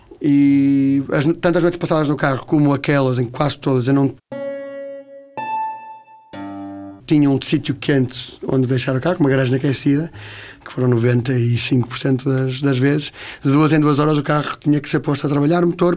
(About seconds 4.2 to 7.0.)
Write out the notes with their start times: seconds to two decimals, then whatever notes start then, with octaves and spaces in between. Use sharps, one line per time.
4.32 C#4
5.37 A5
6.33 G2